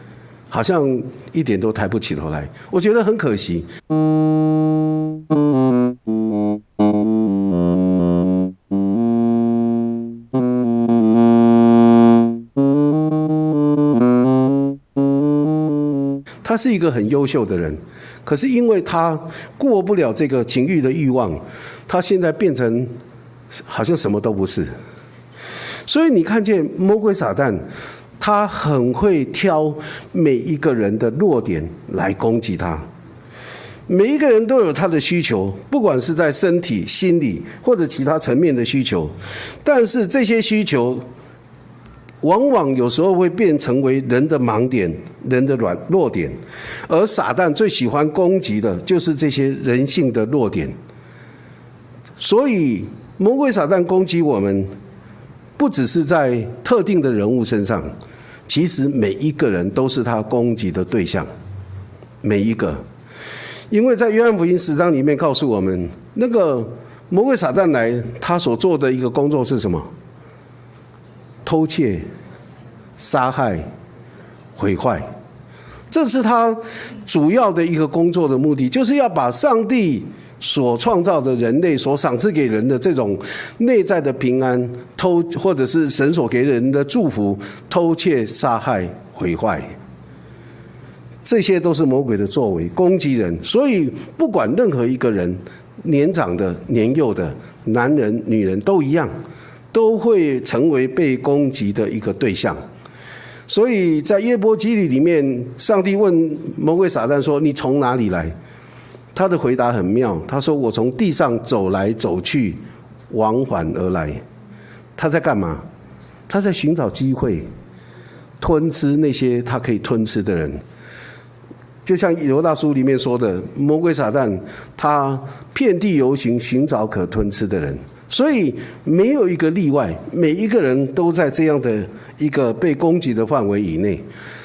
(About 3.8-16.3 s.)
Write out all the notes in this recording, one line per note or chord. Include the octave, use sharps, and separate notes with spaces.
D#3
D#3
D3
C3
B2
A2
G#2
G#2
G#2
A2
G2
F2
F#2
F2
F#2
G2
A#2
C3
B2
A#2
A#2
A2
A#2
C#3
D3
D#3
D#3
D#3
D3
D3
A#2
B2
C3
C#3
C#3
D3
D#3
D3
C#3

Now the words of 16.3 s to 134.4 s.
他是一个很优秀的人，可是因为他过不了这个情欲的欲望，他现在变成好像什么都不是。所以你看见魔鬼撒旦，他很会挑每一个人的弱点来攻击他。每一个人都有他的需求，不管是在身体、心理或者其他层面的需求，但是这些需求往往有时候会变成为人的盲点、人的软弱点，而撒旦最喜欢攻击的就是这些人性的弱点。所以，魔鬼撒旦攻击我们，不只是在特定的人物身上，其实每一个人都是他攻击的对象，每一个。因为在约翰福音十章里面告诉我们，那个魔鬼撒旦来，他所做的一个工作是什么？偷窃、杀害、毁坏，这是他主要的一个工作的目的，就是要把上帝所创造的人类所赏赐给人的这种内在的平安偷，或者是神所给人的祝福偷窃、杀害、毁坏。这些都是魔鬼的作为，攻击人。所以，不管任何一个人，年长的、年幼的，男人、女人都一样，都会成为被攻击的一个对象。所以在约伯记里里面，上帝问魔鬼撒旦说：“你从哪里来？”他的回答很妙，他说：“我从地上走来走去，往返而来。”他在干嘛？他在寻找机会，吞吃那些他可以吞吃的人。就像《犹大书》里面说的，魔鬼撒旦他遍地游行，寻找可吞吃的人，所以没有一个例外，每一个人都在这样的一个被攻击的范围以内。